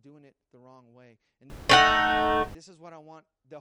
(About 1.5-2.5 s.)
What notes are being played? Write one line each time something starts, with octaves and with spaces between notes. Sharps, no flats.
A3 D#4 F#5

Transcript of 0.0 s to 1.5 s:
doing it the wrong way. And